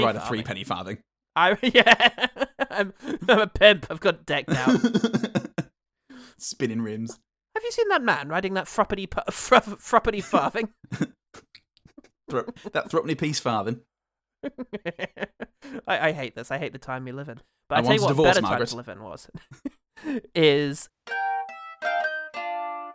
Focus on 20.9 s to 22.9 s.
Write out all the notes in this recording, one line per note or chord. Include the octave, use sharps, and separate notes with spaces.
A#4 C#5 G5
E5
D#4 A4 F5 G5
D#4 G6
D4 F4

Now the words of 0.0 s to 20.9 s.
write a three penny farthing. I yeah, I'm I'm a pimp. I've got decked out. Spinning rims. Have you seen that man riding that fruppity pu- farthing? Thro- that threepenny piece farthing. I, I hate this. I hate the time we live in. But I I, tell you what, divorce, better Margaret. time to live in was is